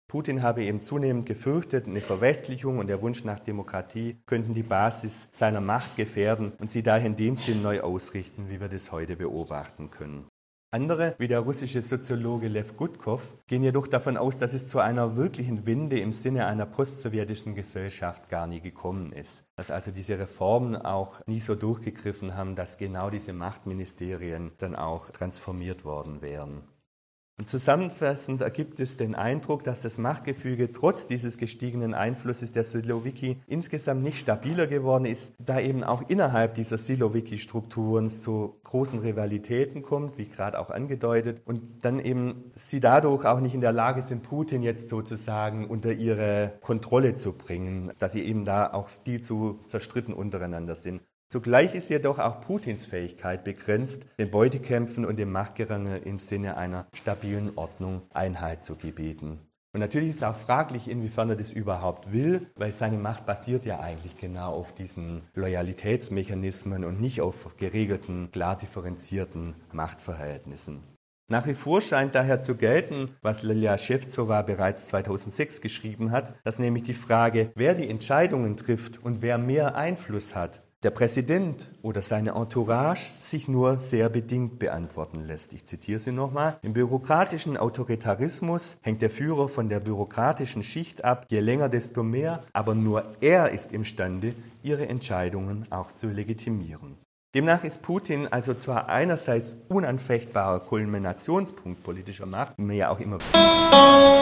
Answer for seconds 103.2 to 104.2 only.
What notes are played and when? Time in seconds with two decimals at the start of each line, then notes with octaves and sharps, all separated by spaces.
103.34 E4
103.72 C#4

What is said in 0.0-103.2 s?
Putin habe eben zunehmend gefürchtet, eine Verwestlichung und der Wunsch nach Demokratie könnten die Basis seiner Macht gefährden und sie daher in dem Sinn neu ausrichten, wie wir das heute beobachten können. Andere, wie der russische Soziologe Lev Gutkov, gehen jedoch davon aus, dass es zu einer wirklichen Wende im Sinne einer postsowjetischen Gesellschaft gar nie gekommen ist. Dass also diese Reformen auch nie so durchgegriffen haben, dass genau diese Machtministerien dann auch transformiert worden wären. Und zusammenfassend ergibt es den Eindruck, dass das Machtgefüge trotz dieses gestiegenen Einflusses der Silowiki insgesamt nicht stabiler geworden ist, da eben auch innerhalb dieser Silowiki-Strukturen zu großen Rivalitäten kommt, wie gerade auch angedeutet, und dann eben sie dadurch auch nicht in der Lage sind, Putin jetzt sozusagen unter ihre Kontrolle zu bringen, dass sie eben da auch viel zu zerstritten untereinander sind. Zugleich ist jedoch auch Putins Fähigkeit begrenzt, den Beutekämpfen und dem Machtgerangel im Sinne einer stabilen Ordnung Einhalt zu gebieten. Und natürlich ist auch fraglich, inwiefern er das überhaupt will, weil seine Macht basiert ja eigentlich genau auf diesen Loyalitätsmechanismen und nicht auf geregelten, klar differenzierten Machtverhältnissen. Nach wie vor scheint daher zu gelten, was Lilja Shevtsova bereits 2006 geschrieben hat, dass nämlich die Frage, wer die Entscheidungen trifft und wer mehr Einfluss hat, der Präsident oder seine Entourage sich nur sehr bedingt beantworten lässt. Ich zitiere sie nochmal. Im bürokratischen Autoritarismus hängt der Führer von der bürokratischen Schicht ab, je länger, desto mehr, aber nur er ist imstande, ihre Entscheidungen auch zu legitimieren. Demnach ist Putin also zwar einerseits unanfechtbarer Kulminationspunkt politischer Macht, wie man ja auch immer